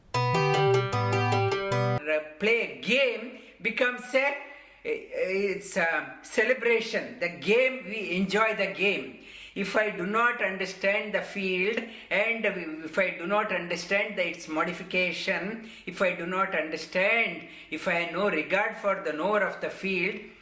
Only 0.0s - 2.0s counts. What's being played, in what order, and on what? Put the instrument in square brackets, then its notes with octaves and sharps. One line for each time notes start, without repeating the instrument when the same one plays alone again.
[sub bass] B2 [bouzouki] B3
[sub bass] E3 [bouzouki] G4
[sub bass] D3
[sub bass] D3 [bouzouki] G3
[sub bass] B2
[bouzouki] G3
[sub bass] A2 [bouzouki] B3
[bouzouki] G4
G3
G3
[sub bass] B2 [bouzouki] B3